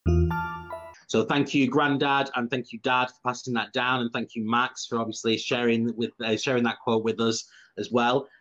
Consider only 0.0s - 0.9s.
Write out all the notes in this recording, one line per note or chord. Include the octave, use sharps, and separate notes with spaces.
E2 E3 F4
A5 D6 F6
E5 B5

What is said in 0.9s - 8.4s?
So thank you, Grandad, and thank you, Dad, for passing that down, and thank you, Max, for obviously sharing with uh, sharing that quote with us as well.